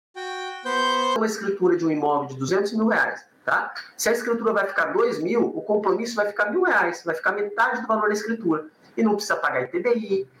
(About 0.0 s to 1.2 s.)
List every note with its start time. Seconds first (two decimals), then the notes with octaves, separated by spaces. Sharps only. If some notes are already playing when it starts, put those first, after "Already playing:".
0.16 F#4 G5
0.65 B3 C5 G6